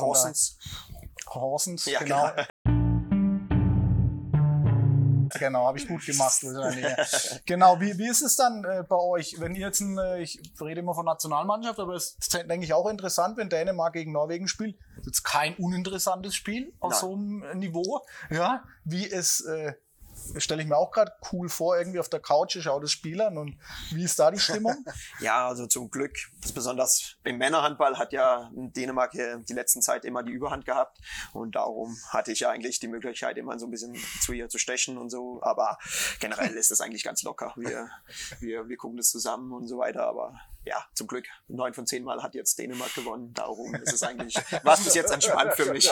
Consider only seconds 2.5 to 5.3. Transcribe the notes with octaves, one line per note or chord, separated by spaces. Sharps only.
A#1 D4
G3
A#1 F#2 C3 D4
D3
A2 C#3